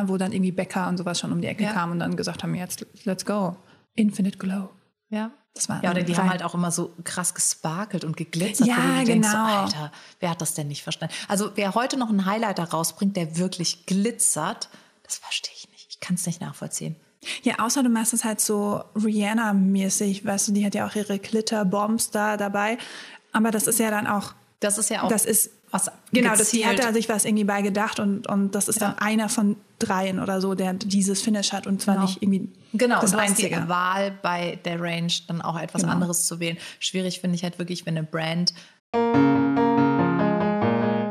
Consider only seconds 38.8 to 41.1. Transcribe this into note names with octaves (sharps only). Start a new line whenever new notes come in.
A#3
C#3
C#3
A#3
C#3
F3
G#3
G#3
A#2
G#3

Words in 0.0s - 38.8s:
wo dann irgendwie Bäcker und sowas schon um die Ecke Ja. kamen und dann gesagt haben, jetzt let's go. Infinite Glow. Ja. Das war ja, oder die rein- haben halt auch immer so krass gesparkelt und geglitzert. Ja, du dir denkst, so, genau. Alter, wer hat das denn nicht verstanden? Also wer heute noch einen Highlighter rausbringt, der wirklich glitzert, das verstehe ich nicht. Ich kann es nicht nachvollziehen. Ja, außer du machst es halt so Rihanna-mäßig, weißt du, die hat ja auch ihre Glitter-Bombs da dabei. Aber das ist ja dann auch, Das ist ja auch das ist, was genau, das, die hat da sich was irgendwie bei gedacht und, und das ist dann Ja. einer von dreien oder so, der dieses Finish hat und zwar Genau. nicht irgendwie Genau, das und die. Wahl bei der Range dann auch etwas Genau. anderes zu wählen. Schwierig finde ich halt wirklich, wenn eine Brand